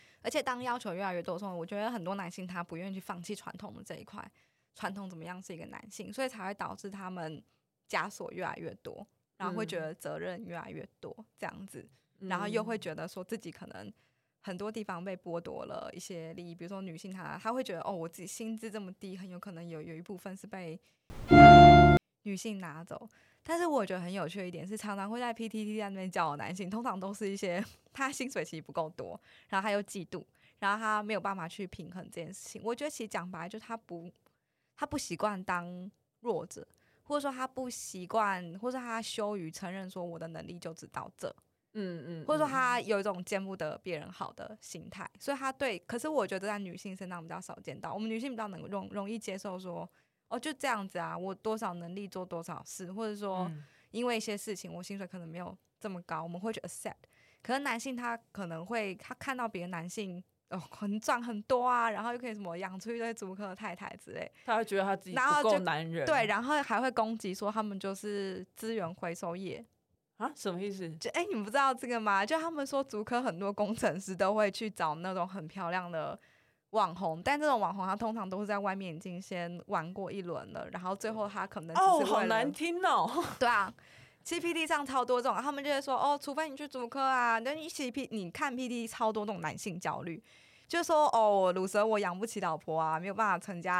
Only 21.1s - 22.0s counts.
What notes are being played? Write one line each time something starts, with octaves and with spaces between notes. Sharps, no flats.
D2 D3 F3 F5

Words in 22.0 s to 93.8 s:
女性拿走，但是我觉得很有趣的一点是，常常会在 PTT 在那边叫的男性，通常都是一些 他薪水其实不够多，然后他又嫉妒，然后他没有办法去平衡这件事情。我觉得其实讲白了，就他不他不习惯当弱者，或者说他不习惯，或者他羞于承认说我的能力就只到这，嗯嗯，或者说他有一种见不得别人好的心态，所以他对，可是我觉得在女性身上比较少见到，我们女性比较能容容易接受说。哦，就这样子啊！我多少能力做多少事，或者说 因为一些事情，我薪水可能没有这么高，我们会去 accept。可能男性他可能会他看到别的男性哦很赚很多啊，然后又可以什么养出一堆足科太太之类，他会觉得他自己不够男人，对，然后还会攻击说他们就是资源回收业啊？什么意思？就哎，你们不知道这个吗？就他们说足科很多工程师都会去找那种很漂亮的。网红，但这种网红他通常都是在外面已经先玩过一轮了，然后最后他可能哦，好难听哦，对啊 C P D 上超多这种，他们就会说哦，除非你去主科啊，那你一起 P，你看 PTT 超多这种男性焦虑，就说哦，鲁蛇我养不起老婆啊，没有办法成家。